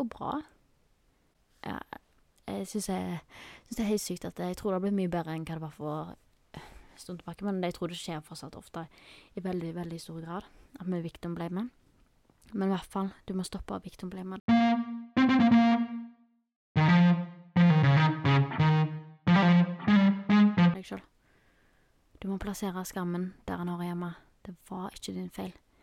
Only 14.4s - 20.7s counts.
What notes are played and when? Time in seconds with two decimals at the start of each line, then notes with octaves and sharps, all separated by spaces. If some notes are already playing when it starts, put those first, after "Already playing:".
14.49 A#3
15.17 C4
15.29 C4
15.40 A#3
15.52 A#3
16.77 D#3
16.88 F3
17.57 F3
17.70 D#3
17.83 C#3
17.97 D#3
18.25 C#3
18.59 D#3
19.28 F3
19.36 G3
19.42 F3
19.88 G#3
19.96 G3
20.30 G#3
20.58 F3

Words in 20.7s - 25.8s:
deg sjøl. Du må plassere skammen der han hører hjemme. Det var ikke din feil.